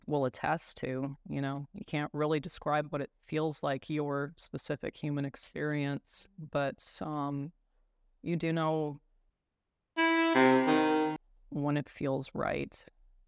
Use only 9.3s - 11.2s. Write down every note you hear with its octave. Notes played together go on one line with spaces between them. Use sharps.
E4
C3
D#3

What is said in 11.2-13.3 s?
when it feels right.